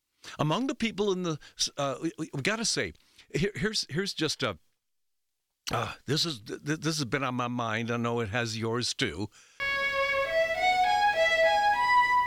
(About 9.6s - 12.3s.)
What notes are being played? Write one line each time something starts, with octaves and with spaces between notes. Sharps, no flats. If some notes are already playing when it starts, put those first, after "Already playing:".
Already playing: C#5
E5
F#5
G#5
E5
G#5
B5